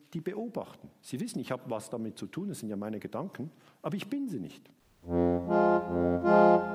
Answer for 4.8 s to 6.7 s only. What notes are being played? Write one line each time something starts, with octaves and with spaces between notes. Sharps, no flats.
F2
F3 G#3 F4
F2
F3 G#3 F4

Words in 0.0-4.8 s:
die beobachten. Sie wissen, ich habe was damit zu tun, das sind ja meine Gedanken, aber ich bin sie nicht.